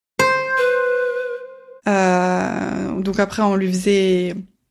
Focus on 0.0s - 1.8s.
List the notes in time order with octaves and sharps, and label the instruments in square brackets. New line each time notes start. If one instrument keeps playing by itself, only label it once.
[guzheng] C5
[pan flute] B4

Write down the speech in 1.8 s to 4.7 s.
donc après, on lui faisait